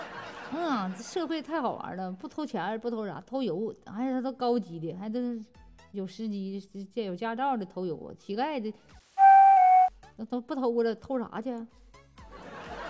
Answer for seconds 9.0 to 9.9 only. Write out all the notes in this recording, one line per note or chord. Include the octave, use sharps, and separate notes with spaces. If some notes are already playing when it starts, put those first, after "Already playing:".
G5
F#5